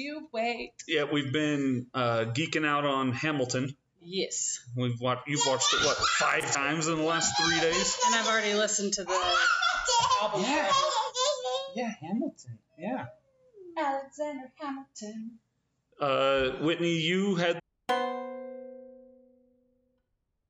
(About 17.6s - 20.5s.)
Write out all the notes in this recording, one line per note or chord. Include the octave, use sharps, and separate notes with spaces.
B3 C5